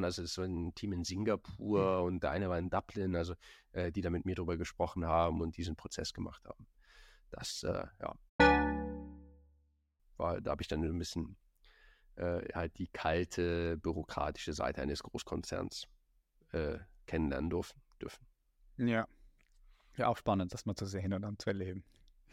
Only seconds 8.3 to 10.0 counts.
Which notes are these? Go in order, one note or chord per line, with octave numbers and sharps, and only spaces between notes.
D2 F#3 D4 B4 G#5 A6